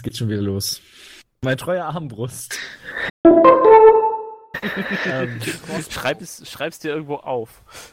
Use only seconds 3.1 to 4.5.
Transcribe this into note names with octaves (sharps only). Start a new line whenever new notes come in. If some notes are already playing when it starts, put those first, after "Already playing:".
E4
C5
A4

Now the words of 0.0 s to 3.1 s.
geht's schon wieder los. Mein treuer Armbrust.